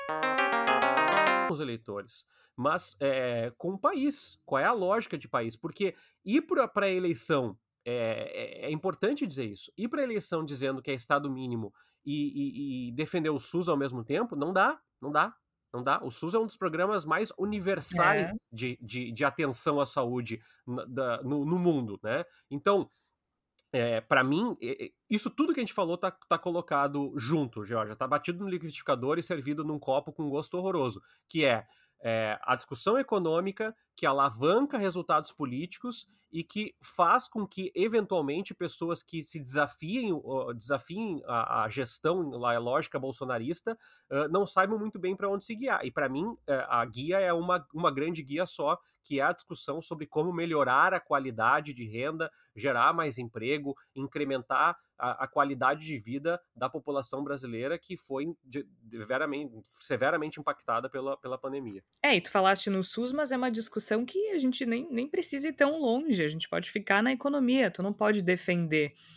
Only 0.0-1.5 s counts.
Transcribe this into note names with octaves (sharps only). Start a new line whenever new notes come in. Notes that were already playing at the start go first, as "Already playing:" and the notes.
Already playing: C#5
D#3
C4
C#4 G4
A#3
C3 G#4
C3 C#4
D#3 D#4
G3 F4
D#4
C4 F4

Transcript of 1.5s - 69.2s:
os eleitores, mas é, com o país? Qual é a lógica de país? Porque ir para a eleição é, é, é, importante dizer isso. Ir para a eleição dizendo que é Estado mínimo e, e, e, defender o SUS ao mesmo tempo, não dá, não dá, não dá. O SUS é um dos programas mais universais é. de, de, de, atenção à saúde no, da, no, no mundo, né? Então, é, para mim, isso tudo que a gente falou tá, tá colocado junto, Georgia. Tá batido no liquidificador e servido num copo com gosto horroroso, que é, é a discussão econômica que alavanca resultados políticos e que faz com que, eventualmente, pessoas que se desafiem, desafiem a, a gestão, a lógica bolsonarista, uh, não saibam muito bem para onde se guiar. E, para mim, a guia é uma, uma grande guia só, que é a discussão sobre como melhorar a qualidade de renda, gerar mais emprego, incrementar a, a qualidade de vida da população brasileira que foi de, de, veramente, severamente impactada pela, pela pandemia. É, e tu falaste no SUS, mas é uma discussão que a gente nem, nem precisa ir tão longe a gente pode ficar na economia, tu não pode defender